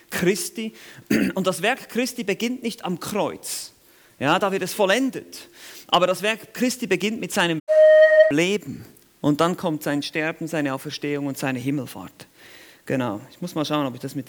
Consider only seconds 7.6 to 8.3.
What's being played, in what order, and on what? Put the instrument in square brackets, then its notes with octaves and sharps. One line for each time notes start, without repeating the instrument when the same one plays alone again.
[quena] D#5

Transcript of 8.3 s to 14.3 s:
Leben. Und dann kommt sein Sterben, seine Auferstehung und seine Himmelfahrt. Genau, ich muss mal schauen, ob ich das mit